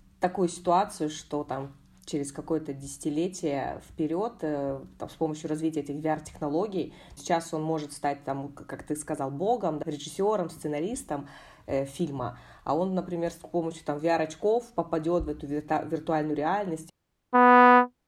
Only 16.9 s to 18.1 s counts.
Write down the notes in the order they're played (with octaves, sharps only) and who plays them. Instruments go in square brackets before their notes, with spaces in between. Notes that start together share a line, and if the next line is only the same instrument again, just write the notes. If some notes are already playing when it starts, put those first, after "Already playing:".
[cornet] B3